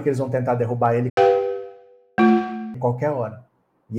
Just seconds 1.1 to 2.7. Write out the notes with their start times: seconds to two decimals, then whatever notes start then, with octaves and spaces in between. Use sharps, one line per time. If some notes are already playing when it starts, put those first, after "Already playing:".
1.17 G4 B4 F5 G5
2.18 A3 F4